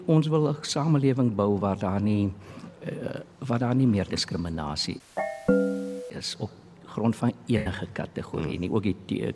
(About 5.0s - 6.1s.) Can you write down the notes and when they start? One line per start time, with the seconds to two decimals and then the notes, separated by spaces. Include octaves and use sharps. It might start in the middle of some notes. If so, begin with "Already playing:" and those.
5.17 D#5 E5 G5
5.48 G3 C#4 B4